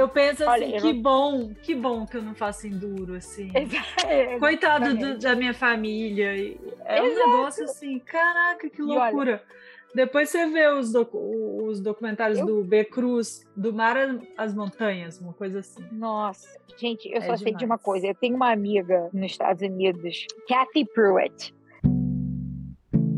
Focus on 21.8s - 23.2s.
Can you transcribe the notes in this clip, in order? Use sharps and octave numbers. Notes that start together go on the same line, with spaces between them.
C#2 C#3 F#3 B3
C#3 E3 A3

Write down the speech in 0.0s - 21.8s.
eu penso assim, Olha, que não... bom, que bom que eu não faço enduro, assim. Exatamente. Coitado do, da minha família. É Exato. um negócio assim, caraca, que loucura. Depois você vê os, docu os documentários eu... do B Cruz, do Mar às Montanhas, uma coisa assim. Nossa, gente, eu é só demais. sei de uma coisa. Eu tenho uma amiga nos Estados Unidos, Kathy Pruitt